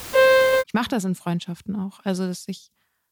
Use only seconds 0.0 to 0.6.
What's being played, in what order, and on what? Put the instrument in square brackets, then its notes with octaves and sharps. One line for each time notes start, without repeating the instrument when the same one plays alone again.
[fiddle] C5